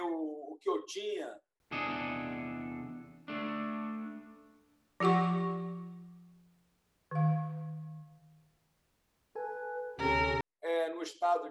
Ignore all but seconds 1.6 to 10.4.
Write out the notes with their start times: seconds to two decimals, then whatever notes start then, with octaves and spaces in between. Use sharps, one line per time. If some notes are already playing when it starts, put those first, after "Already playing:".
1.71 E2 C3 D4 G#4 A4 D#5
3.28 A3 D4
5.00 F3 F4 G4 F#5 C#6
7.11 D#3 F5
9.35 A4 B4 G#5
9.98 D2 C3 C#4 G4 A4 A#4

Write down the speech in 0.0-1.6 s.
o, o que eu tinha